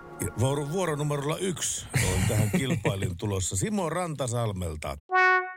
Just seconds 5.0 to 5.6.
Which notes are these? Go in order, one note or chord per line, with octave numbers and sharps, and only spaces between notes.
F#4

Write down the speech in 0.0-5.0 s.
ja vuoro, vuoronumerolla yksi on tähän kilpailun tulossa. Simo Rantasalmelta,